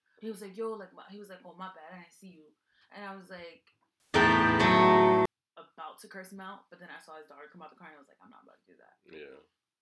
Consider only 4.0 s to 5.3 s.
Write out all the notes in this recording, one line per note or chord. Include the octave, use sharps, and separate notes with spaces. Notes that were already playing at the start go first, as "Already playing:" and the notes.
E2 A2 D#4 B4 G5 A5
F#3 A3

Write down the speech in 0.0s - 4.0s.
He was like, "Yo, like," my, he was like, "Oh, my bad, I didn't see you," and I was like,